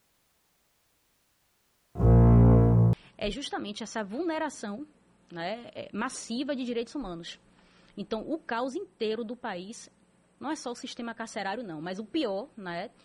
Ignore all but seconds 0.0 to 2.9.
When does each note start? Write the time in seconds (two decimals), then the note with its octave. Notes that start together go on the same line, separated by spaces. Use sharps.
1.99 A#1